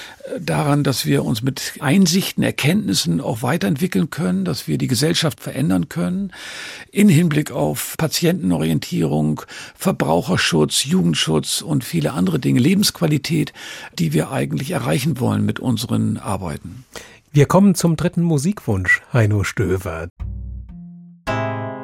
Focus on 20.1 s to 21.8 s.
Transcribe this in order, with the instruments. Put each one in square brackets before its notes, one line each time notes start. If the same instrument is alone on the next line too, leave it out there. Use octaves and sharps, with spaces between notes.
[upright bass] B1 G2
F3
[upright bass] A2 [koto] C3 G#3 E4